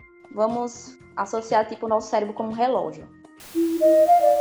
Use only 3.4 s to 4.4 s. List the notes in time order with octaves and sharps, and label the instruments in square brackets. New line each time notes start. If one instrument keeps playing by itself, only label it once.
[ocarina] E4
D#5
F5
D5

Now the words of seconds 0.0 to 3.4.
Vamos associar tipo o nosso cérebro como um relógio.